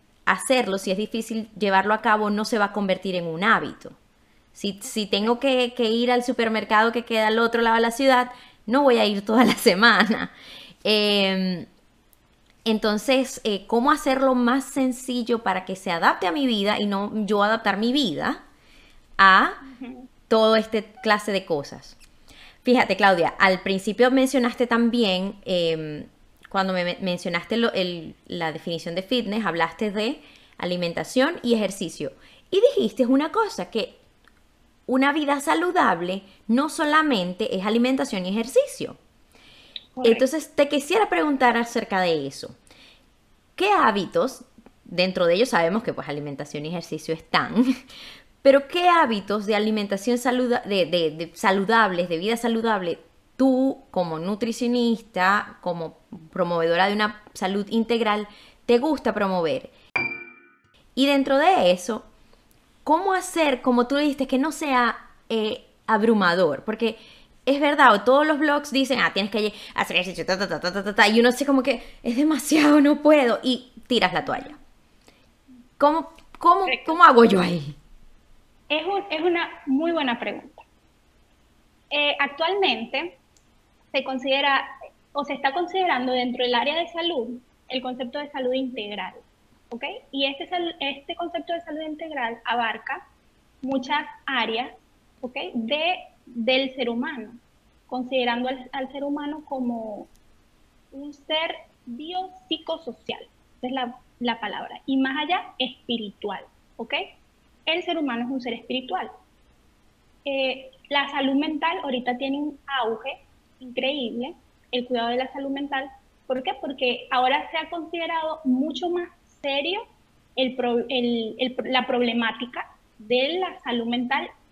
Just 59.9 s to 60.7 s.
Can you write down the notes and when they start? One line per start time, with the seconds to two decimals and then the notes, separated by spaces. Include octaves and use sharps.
59.96 D7